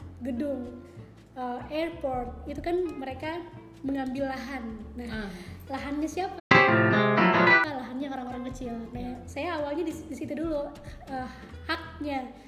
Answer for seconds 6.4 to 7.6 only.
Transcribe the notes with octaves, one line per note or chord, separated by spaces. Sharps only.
C4 E4 G4 G#4 C5 C#5
A2 C3 F3
C3 G#3
F3 F#3 A3 A#3 E4
A#2 F3 F#3 G#3 A3 B3
E4 G4 B4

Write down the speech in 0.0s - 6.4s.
gedung uh, airport itu kan mereka mengambil lahan. Nah Ah. lahannya siapa?